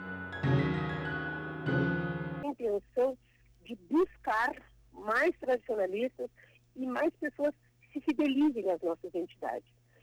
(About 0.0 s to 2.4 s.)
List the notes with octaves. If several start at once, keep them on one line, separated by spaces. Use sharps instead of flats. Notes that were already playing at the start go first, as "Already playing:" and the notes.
Already playing: F#2 F#6
G#6
D#2 C#3 F#3 A#6
B6
A#6
G#6
F#6
D#2 C#3 F3 F#6